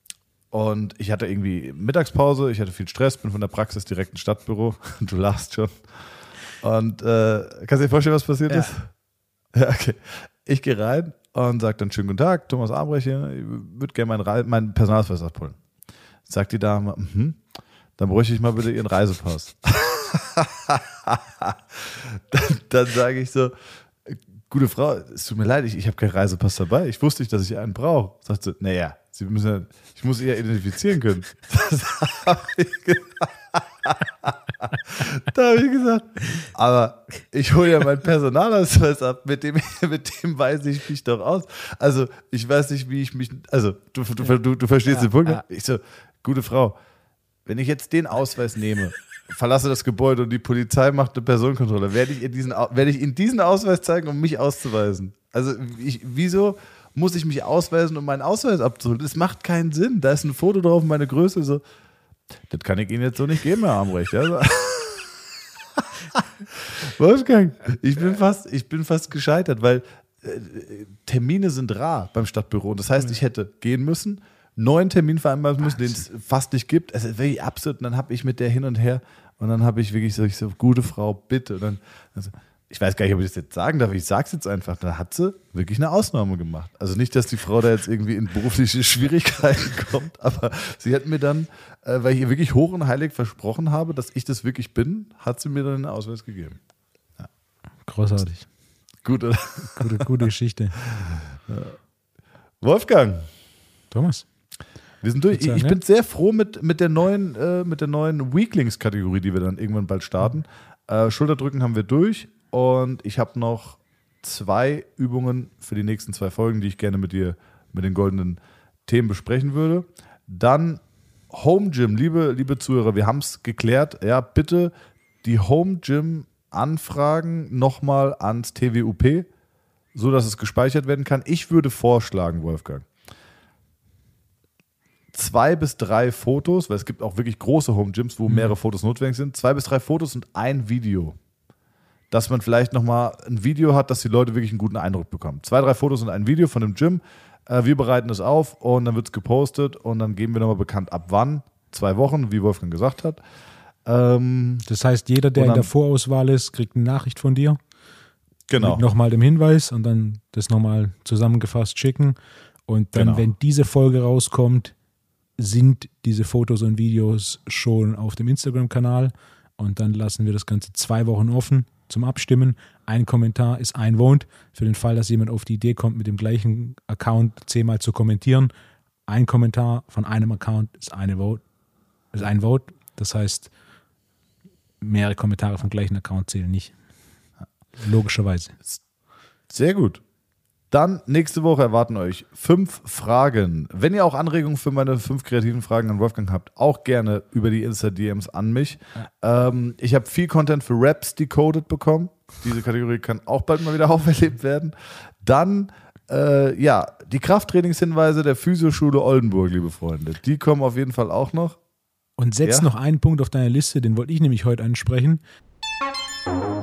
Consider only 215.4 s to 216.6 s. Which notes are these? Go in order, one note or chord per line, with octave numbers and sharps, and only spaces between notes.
A5
C#4
C6
A6
F#2
G#2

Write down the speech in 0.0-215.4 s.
Und ich hatte irgendwie Mittagspause, ich hatte viel Stress, bin von der Praxis direkt ins Stadtbüro. Du lachst schon. Und äh, kannst du dir vorstellen, was passiert Ja. ist? Ja, okay. Ich gehe rein und sage dann schönen guten Tag, Thomas Abrecht hier, ich würde gerne meinen, meinen Personalausweis abholen. Sagt die Dame, mhm, dann bräuchte ich mal bitte Ihren Reisepass. dann dann sage ich so, gute Frau, es tut mir leid, ich, ich habe keinen Reisepass dabei. Ich wusste nicht, dass ich einen brauche. Sagt sie, naja, Sie müssen ja, ich muss Sie ja identifizieren können. Das hab ich ge- da habe ich gesagt, aber ich hole ja meinen Personalausweis ab, mit dem, mit dem weise ich mich doch aus. Also ich weiß nicht, wie ich mich, also du, du, du, du verstehst Ja, den Punkt. ja. Ich so, gute Frau, wenn ich jetzt den Ausweis nehme, verlasse das Gebäude und die Polizei macht eine Personenkontrolle, werde ich, in diesen, werde ich Ihnen diesen Ausweis zeigen, um mich auszuweisen. Also ich, wieso muss ich mich ausweisen, um meinen Ausweis abzuholen? Das macht keinen Sinn. Da ist ein Foto drauf, meine Größe, so. Das kann ich Ihnen jetzt so nicht geben, Herr Amrecht. Ja? Wolfgang, ich bin fast, ich bin fast gescheitert, weil äh, Termine sind rar beim Stadtbüro. Das heißt, ich hätte gehen müssen, neuen Termin vereinbaren müssen, den es fast nicht gibt. Es ist wirklich absurd. Und dann habe ich mit der hin und her und dann habe ich wirklich so, ich so, gute Frau, bitte. Und dann, also, ich weiß gar nicht, ob ich das jetzt sagen darf, ich sage es jetzt einfach, da hat sie wirklich eine Ausnahme gemacht. Also nicht, dass die Frau da jetzt irgendwie in berufliche Schwierigkeiten kommt, aber sie hat mir dann, äh, weil ich ihr wirklich hoch und heilig versprochen habe, dass ich das wirklich bin, hat sie mir dann einen Ausweis gegeben. Großartig. Gut, oder? Gute, gute Geschichte. Wolfgang, Thomas. Wir sind durch. Sagen, ich ja. bin sehr froh mit, mit der neuen, äh, mit der neuen Weaklings-Kategorie, die wir dann irgendwann bald starten. Äh, Schulterdrücken haben wir durch und ich habe noch zwei Übungen für die nächsten zwei Folgen, die ich gerne mit dir mit den goldenen Themen besprechen würde. Dann Home Gym, liebe, liebe Zuhörer, wir haben es geklärt. Ja, bitte die Home Gym Anfragen nochmal ans TWUP, so dass es gespeichert werden kann. Ich würde vorschlagen, Wolfgang, zwei bis drei Fotos, weil es gibt auch wirklich große Home Gyms, wo mehrere Fotos notwendig sind. Zwei bis drei Fotos und ein Video. Dass man vielleicht nochmal ein Video hat, dass die Leute wirklich einen guten Eindruck bekommen. Zwei, drei Fotos und ein Video von dem Gym. Äh, wir bereiten es auf und dann wird es gepostet und dann geben wir nochmal bekannt, ab wann. Zwei Wochen, wie Wolfgang gesagt hat. Ähm, Das heißt, jeder, der in der Vorauswahl ist, kriegt eine Nachricht von dir. genau. Nochmal dem Hinweis und dann das nochmal zusammengefasst schicken. Und dann, Genau. wenn diese Folge rauskommt, sind diese Fotos und Videos schon auf dem Instagram-Kanal. Und dann lassen wir das Ganze zwei Wochen offen zum Abstimmen. Ein Kommentar ist ein Vote. Für den Fall, dass jemand auf die Idee kommt, mit dem gleichen Account zehnmal zu kommentieren. Ein Kommentar von einem Account ist eine Vote, ist ein Vote. Das heißt, mehrere Kommentare vom gleichen Account zählen nicht. Logischerweise. Sehr gut. Dann nächste Woche erwarten euch fünf Fragen. Wenn ihr auch Anregungen für meine fünf kreativen Fragen an Wolfgang habt, auch gerne über die Insta-DMs an mich. Ähm, ich habe viel Content für Raps decoded bekommen. Diese Kategorie kann auch bald mal wieder auferlebt werden. Dann, äh, ja, die Krafttrainingshinweise der Physioschule Oldenburg, liebe Freunde. Die kommen auf jeden Fall auch noch. Und setz Ja. noch einen Punkt auf deine Liste, den wollte ich nämlich heute ansprechen,